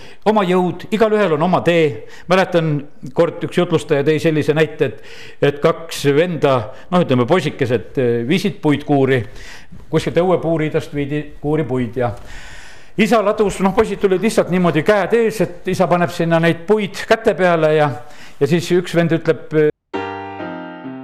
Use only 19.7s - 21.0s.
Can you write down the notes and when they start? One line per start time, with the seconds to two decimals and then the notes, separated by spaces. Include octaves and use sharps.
19.93 G2 G4 A#4
20.39 F3 C4 D#4
20.84 C3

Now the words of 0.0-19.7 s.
oma jõud, igalühel on oma tee. mäletan, kord üks jutlustaja tõi sellise näite, et, et kaks venda, noh, ütleme poisikesed eh, viisid puidkuuri. kuskilt õuepuuridest viidi kuuri puid ja isa ladus, noh, poisid tulid lihtsalt niimoodi käed ees, et isa paneb sinna neid puid käte peale ja ja siis üks vend ütleb